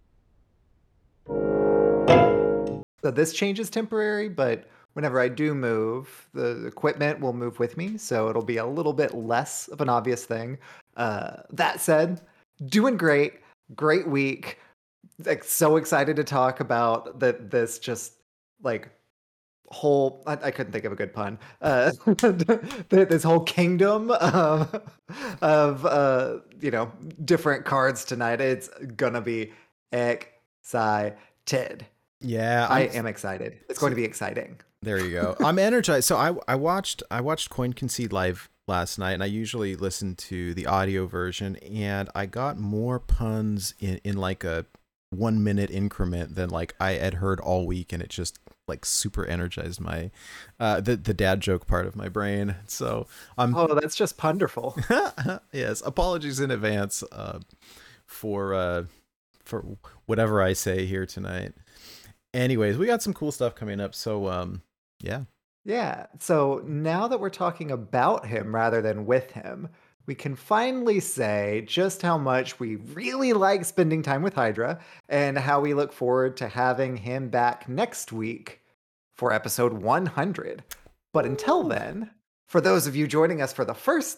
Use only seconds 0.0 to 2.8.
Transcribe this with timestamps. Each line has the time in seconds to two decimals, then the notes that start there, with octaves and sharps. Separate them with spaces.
1.27 G#1 C#3 A#4
2.08 B2 E4 F5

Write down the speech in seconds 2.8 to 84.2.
So this change is temporary, but whenever I do move, the equipment will move with me. So it'll be a little bit less of an obvious thing. Uh, that said, doing great. Great week. Like so excited to talk about that. This just like whole I, I couldn't think of a good pun. Uh this whole kingdom of, of uh you know different cards tonight. It's gonna be excited. Yeah, i I'm- am excited. It's going to be exciting. There you go. I'm energized. So I I watched I watched Coin Concede live last night, and I usually listen to the audio version, and I got more puns in in like a one minute increment than like I had heard all week, and it just like super energized my uh the the dad joke part of my brain. So I'm oh that's just wonderful yes, apologies in advance uh, for uh, for whatever I say here tonight. Anyways, we got some cool stuff coming up, so um, yeah, Yeah. So now that we're talking about him rather than with him, we can finally say just how much we really like spending time with Hydra and how we look forward to having him back next week for episode 100. But until then, for those of you joining us for the first